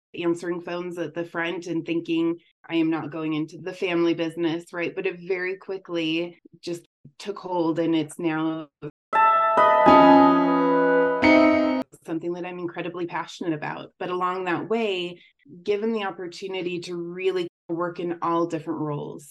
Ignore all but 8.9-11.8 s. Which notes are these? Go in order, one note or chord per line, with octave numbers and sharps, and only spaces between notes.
E5 A5
B4 D#5 B5
F3 C#4 G#5
B4
C4 D#4 E5 C#7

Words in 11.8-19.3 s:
something that I'm incredibly passionate about. But along that way, given the opportunity to really work in all different roles.